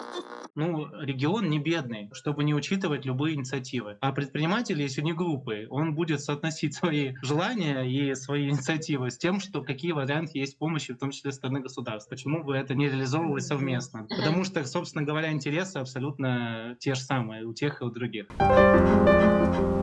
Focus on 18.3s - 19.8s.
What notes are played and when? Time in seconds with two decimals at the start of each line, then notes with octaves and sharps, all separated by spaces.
18.40 G2 G5
18.50 C5
18.57 G3 D5
18.74 F2
18.90 G#3
19.07 F2 D5
19.24 G#3
19.40 F2
19.58 G3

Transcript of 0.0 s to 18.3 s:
Ну, регион не бедный, чтобы не учитывать любые инициативы. А предприниматель, если не глупый, он будет соотносить свои желания и свои инициативы с тем, что какие варианты есть помощи, в том числе со стороны государства. Почему бы это не реализовывать совместно? Потому что, собственно говоря, интересы абсолютно те же самые у тех и у других.